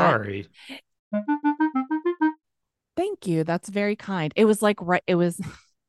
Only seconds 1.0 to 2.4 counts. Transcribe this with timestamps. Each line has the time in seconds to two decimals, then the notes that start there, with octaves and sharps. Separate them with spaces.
1.13 G#3
1.28 D4
1.44 D4
1.60 D#4
1.75 C4
1.90 D#4
2.05 F4
2.21 D#4